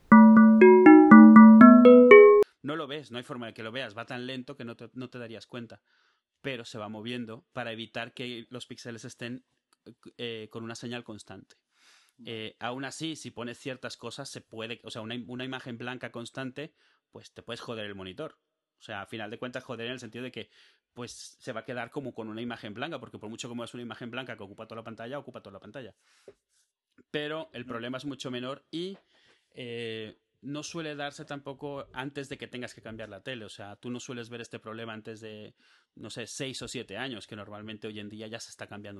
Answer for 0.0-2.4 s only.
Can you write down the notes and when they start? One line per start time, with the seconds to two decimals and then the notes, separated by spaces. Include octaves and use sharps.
0.12 A3
0.36 A3
0.61 F#4
0.86 D#4
1.11 A3
1.36 A3
1.61 B3
1.85 B4
2.11 G#4